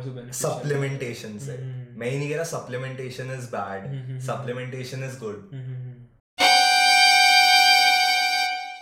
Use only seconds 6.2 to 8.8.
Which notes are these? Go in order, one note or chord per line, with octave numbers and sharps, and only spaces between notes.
F#5 G5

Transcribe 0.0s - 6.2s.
सप्लीमेंटेशन से। मैं ही नहीं कह रहा supplementation is bad supplementation is good hmm,